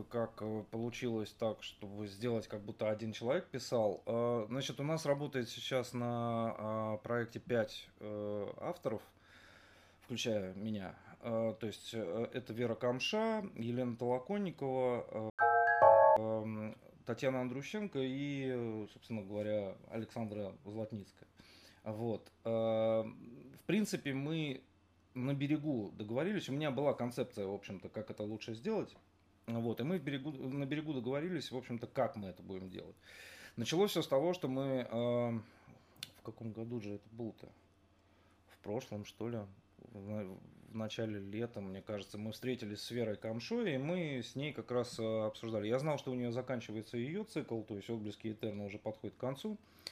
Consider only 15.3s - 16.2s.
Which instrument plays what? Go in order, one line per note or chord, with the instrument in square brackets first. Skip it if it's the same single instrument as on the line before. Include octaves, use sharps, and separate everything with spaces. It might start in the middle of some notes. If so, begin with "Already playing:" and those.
[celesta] A#4 F5 G#5 E6 G6
G#6
C#5 D#5 E5 G#5 A5 C#6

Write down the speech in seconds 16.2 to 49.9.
эм, Татьяна Андрущенко и, собственно говоря, Александра Златницкая. Вот. Э, в принципе, мы на берегу договорились. У меня была концепция, в общем-то, как это лучше сделать. Вот, и мы берегу, на берегу договорились, в общем-то, как мы это будем делать. Началось все с того, что мы... Э, в каком году же это было-то? В прошлом, что ли? В начале лета, мне кажется, мы встретились с Верой Камшой, и мы с ней как раз э, обсуждали. Я знал, что у нее заканчивается ее цикл, то есть «Отблески Этерна» уже подходит к концу.